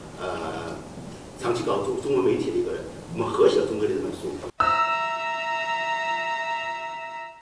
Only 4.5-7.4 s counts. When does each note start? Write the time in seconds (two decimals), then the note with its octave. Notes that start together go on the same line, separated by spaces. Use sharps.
4.60 E5 A#5 E6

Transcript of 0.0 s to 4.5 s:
呃长期搞中中文媒体的一个人，我们合写了中国的这本书。